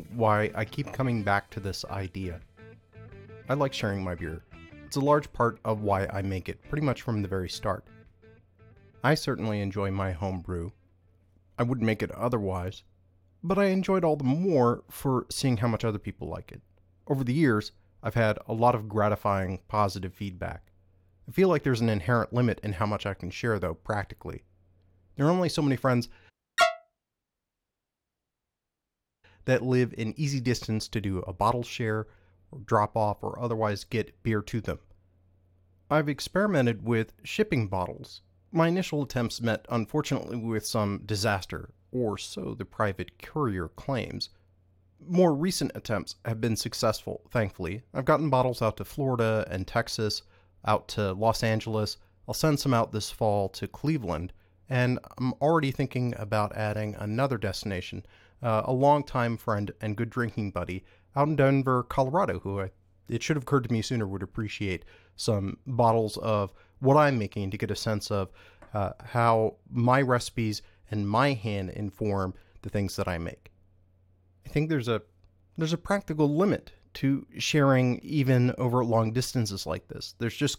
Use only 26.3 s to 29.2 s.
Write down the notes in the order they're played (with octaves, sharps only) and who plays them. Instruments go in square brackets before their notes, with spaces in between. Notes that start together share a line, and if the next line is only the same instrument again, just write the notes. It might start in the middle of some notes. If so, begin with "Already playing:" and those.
[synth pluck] E5 F5 C#6 F6 A#6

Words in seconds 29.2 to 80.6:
that live in easy distance to do a bottle share, or drop off, or otherwise get beer to them. I've experimented with shipping bottles. My initial attempts met, unfortunately, with some disaster, or so the private courier claims. More recent attempts have been successful, thankfully. I've gotten bottles out to Florida and Texas, out to Los Angeles, I'll send some out this fall to Cleveland, and I'm already thinking about adding another destination. Uh, a longtime friend and good drinking buddy out in Denver, Colorado, who I, it should have occurred to me sooner would appreciate some bottles of what I'm making to get a sense of uh, how my recipes and my hand inform the things that I make. I think there's a there's a practical limit to sharing even over long distances like this. There's just